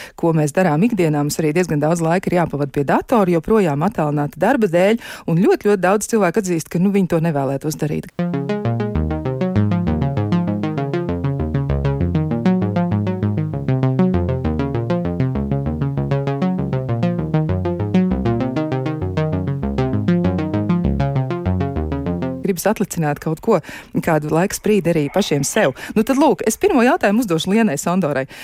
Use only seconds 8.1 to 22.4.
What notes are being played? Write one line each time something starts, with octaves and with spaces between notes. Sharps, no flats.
F3
C#3
G#3
A#2
G#3
D#2
D#3
C3
F#3
G#2
F3
D#2
C#3
G#2
F3
G#2
D#3
C#3
F3
F2
C#3
D#2
C#3
C#2
C#3
F2
D#3
A#2
F#3
G#2
F3
G#2
F#3
G#2
D#3
C#2
C3
C3
F#3
F2
C3
D#2
C#3
A#2
F3
F2
C3
C#2
C#3
D#2
C#3
C#2
C#3
C#3
F#3
C#2
C3
A#2
F3
D#2
D#3
F#2
F3
G#2
F#3
C2
A#2
C3
D#3
C3
D#3
F#2
D#3
F#2
C#3
C#2
C3
G#2
F3
F#2
D#3
G#2
F3
C#2
C#3
C3
F3
F#2
C#3
D#2
C#3
F2
C3